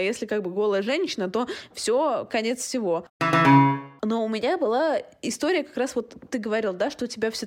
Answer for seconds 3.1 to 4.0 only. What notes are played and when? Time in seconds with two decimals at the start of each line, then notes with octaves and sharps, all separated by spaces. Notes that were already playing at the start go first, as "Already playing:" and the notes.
3.21 E3
3.33 E3
3.45 C#3